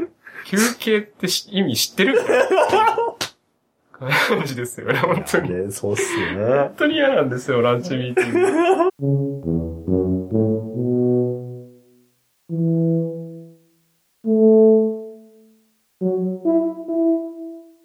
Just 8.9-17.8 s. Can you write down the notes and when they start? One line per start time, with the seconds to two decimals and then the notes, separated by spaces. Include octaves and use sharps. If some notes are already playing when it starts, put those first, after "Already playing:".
9.01 C#3
9.44 E2
9.87 F#2
10.32 A2
10.75 B2
12.51 E3
14.27 A3
16.01 F#3
16.46 E4
16.89 E4